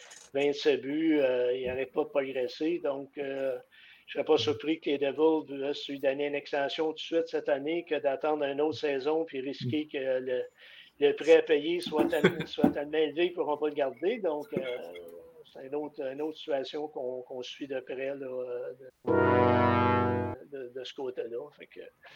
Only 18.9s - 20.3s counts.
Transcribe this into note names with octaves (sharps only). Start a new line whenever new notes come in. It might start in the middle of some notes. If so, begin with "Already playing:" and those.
G2 B2 E4 A#4 B4